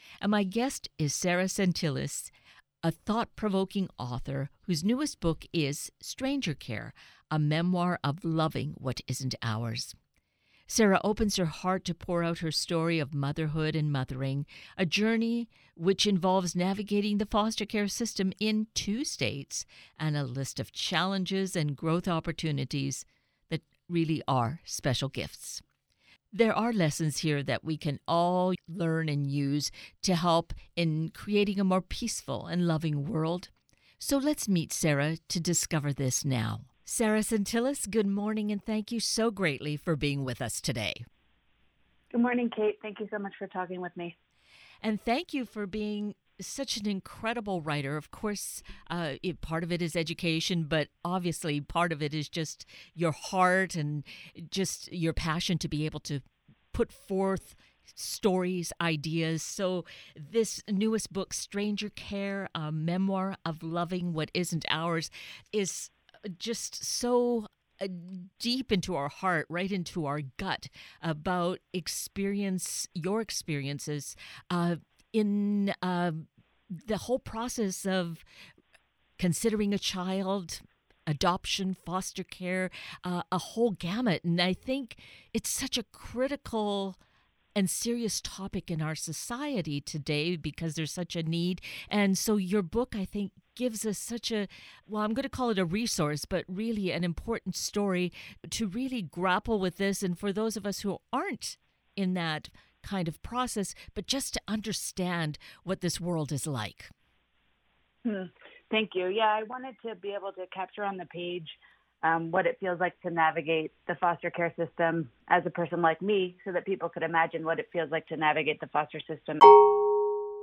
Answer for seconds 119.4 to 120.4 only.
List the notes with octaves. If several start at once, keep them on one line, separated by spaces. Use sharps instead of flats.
G#4 G5 A#5 C#6